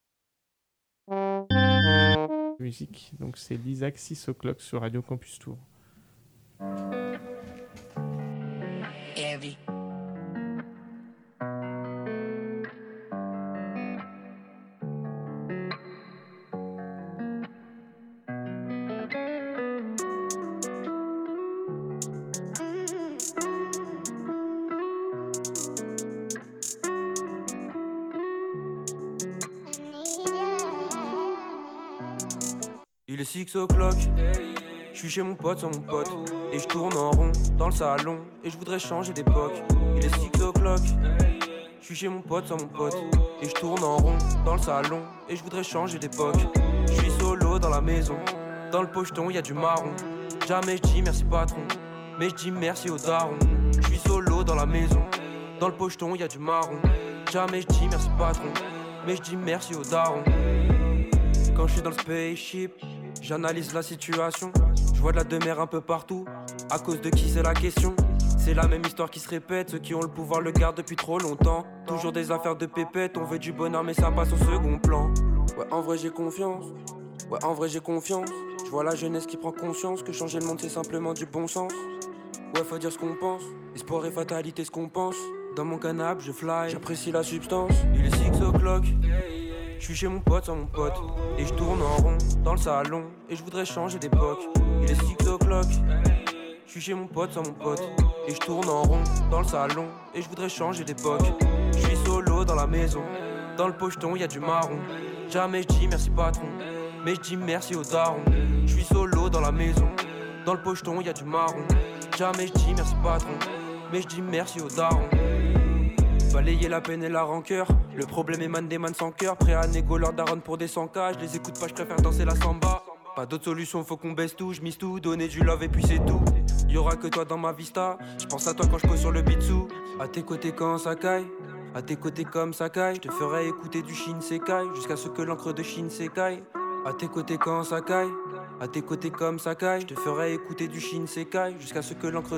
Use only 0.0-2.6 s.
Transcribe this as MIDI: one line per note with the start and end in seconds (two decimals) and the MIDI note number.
1.09 1.38 55
1.50 2.15 43
1.50 1.78 60
1.50 2.15 91
1.50 2.15 93
1.83 2.24 51
2.28 2.50 63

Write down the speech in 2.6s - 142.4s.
musique. Donc c'est l'Isaac 6 o'clock sur Radio Campus Tour. 6 o'clock, je suis chez mon pote sans mon pote Et je tourne en rond dans le salon et je voudrais changer d'époque. Il est 6 o'clock, je suis chez mon pote sans mon pote Et je tourne en rond dans le salon et je voudrais changer d'époque. Je suis solo dans la maison, dans le pocheton y a du marron. Jamais je dis merci patron, mais je dis merci au daron. Je suis solo dans la maison, dans le pocheton y a du marron. Jamais je dis merci patron, mais je dis merci au daron. Quand je suis dans le spaceship, j'analyse la situation. Je vois de la demeure un peu partout. À cause de qui c'est la question C'est la même histoire qui se répète. Ceux qui ont le pouvoir le gardent depuis trop longtemps. Toujours des affaires de pépette. On veut du bonheur, mais ça passe au second plan. Ouais, en vrai, j'ai confiance. Ouais, en vrai, j'ai confiance. Je vois la jeunesse qui prend conscience que changer le monde, c'est simplement du bon sens. Ouais, faut dire ce qu'on pense. Espoir et fatalité, ce qu'on pense. Dans mon canapé, je fly. J'apprécie la substance. Il est 6 o'clock. Je suis chez mon pote sans mon pote. Et je tourne en rond dans le salon. Et je voudrais changer d'époque. Il est 6 o'clock. Je suis chez mon pote sans mon pote. Et je tourne en rond dans le salon. Et je voudrais changer d'époque. Je suis solo dans la maison. Dans le pocheton y a du marron. Jamais je dis merci patron. Mais je dis merci au daron. Je suis solo dans la maison. Dans le pocheton y a du marron. Jamais je dis merci patron. Mais je dis merci aux darons. Balayer la peine et la rancœur. Le problème émane des man sans cœur. Prêt à négo leur daronne pour des 100K. Je les écoute pas, je préfère danser la samba. Pas d'autre solution, faut qu'on baisse tout. Je mise tout, donner du love et puis c'est tout. Y'aura que toi dans ma vista. Je pense à toi quand je pose sur le bitsu. À tes côtés quand ça caille. À tes côtés comme Sakai, je te ferai écouter du Shinsekai jusqu'à ce que l'encre de Shinsekai. À tes côtés quand Sakai, à tes côtés comme Sakai, je te ferai écouter du Shinsekai jusqu'à ce que l'encre